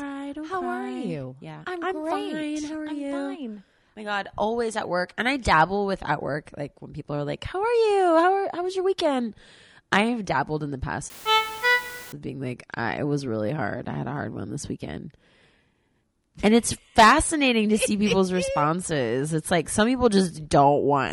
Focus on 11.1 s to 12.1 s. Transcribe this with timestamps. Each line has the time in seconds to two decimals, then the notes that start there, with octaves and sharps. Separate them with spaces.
11.27 A4
11.63 B4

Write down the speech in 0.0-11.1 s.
cry don't How cry. are you? yeah I'm, I'm great. fine how are I'm you Fine. Oh my god always at work and i dabble with at work like when people are like how are you how, are, how was your weekend i have dabbled in the past